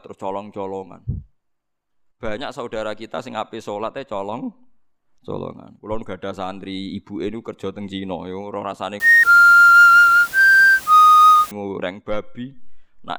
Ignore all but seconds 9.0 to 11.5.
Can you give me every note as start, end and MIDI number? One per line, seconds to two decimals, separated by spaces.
9.01 9.24 94
9.26 10.23 89
10.34 10.75 91
10.88 11.41 87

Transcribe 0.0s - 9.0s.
terus colong-colongan. Banyak saudara kita sing ape sholatnya colong colongan. Kulo gak ada santri, ibu ini kerja teng Cina, yo ora rasane